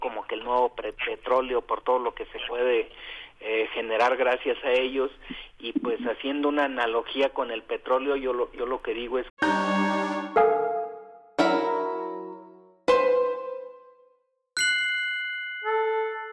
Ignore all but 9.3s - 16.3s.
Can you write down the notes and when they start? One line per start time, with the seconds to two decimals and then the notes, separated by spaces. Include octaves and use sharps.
9.42 G3 D4 D#4 C#5 A#5 G6
10.36 A4 A#4 F5 G#5 D#6
11.39 F#3 E4 A#4 B5
12.88 B4 C5
14.57 F#6 C7 F#7
15.64 A4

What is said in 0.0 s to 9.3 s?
como que el nuevo petróleo por todo lo que se puede eh, generar gracias a ellos. Y pues haciendo una analogía con el petróleo yo lo, yo lo que digo es